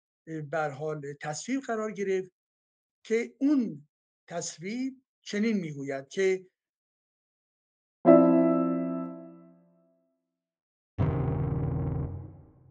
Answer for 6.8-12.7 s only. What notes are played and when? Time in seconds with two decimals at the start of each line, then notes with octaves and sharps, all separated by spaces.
8.05 F3 C4 E4 D5 E5
10.98 D1 F#2 C3 D#3